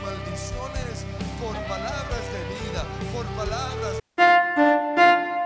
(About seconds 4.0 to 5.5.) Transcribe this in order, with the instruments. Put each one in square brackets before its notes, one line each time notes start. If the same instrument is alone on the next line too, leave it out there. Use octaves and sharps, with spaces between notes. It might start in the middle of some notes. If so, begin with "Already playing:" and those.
[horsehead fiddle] F4
D4
F4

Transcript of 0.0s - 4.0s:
maldiciones por palabras de vida, por palabras